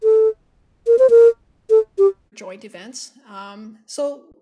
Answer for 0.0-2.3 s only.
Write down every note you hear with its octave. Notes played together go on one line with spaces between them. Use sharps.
A4
A#4
C5
A#4
A4
G4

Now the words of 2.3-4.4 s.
joint events. Um, so,